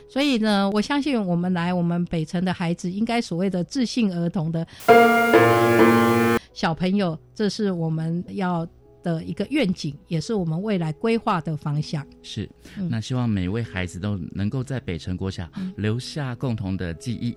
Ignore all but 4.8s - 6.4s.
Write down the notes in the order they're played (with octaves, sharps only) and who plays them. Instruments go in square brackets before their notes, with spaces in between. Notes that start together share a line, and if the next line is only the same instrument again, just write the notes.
[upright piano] A#3 F5
A#2
A#2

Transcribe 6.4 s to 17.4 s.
小朋友，这是我们要。的一个愿景，也是我们未来规划的方向。是，那希望每位孩子都能够在北城国小留下共同的记忆。